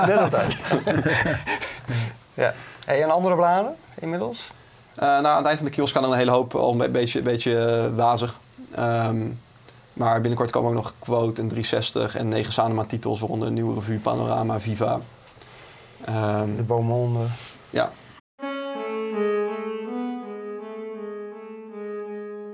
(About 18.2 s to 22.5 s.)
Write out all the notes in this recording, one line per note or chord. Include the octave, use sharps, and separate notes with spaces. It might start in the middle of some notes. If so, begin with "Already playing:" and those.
C#4
A3
G#3
A3
B3
G#3
A3
G#3
A3
G#3
G#3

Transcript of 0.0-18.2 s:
Net op tijd. ja. Hey, en andere bladen inmiddels? Uh, nou, aan het eind van de kiosk kan er een hele hoop al een beetje, beetje uh, wazig. Um, maar binnenkort komen ook nog Quote en 360 en 9 Sanema titels, waaronder een nieuwe revue, Panorama, Viva. Um, de Beaumonde. Ja.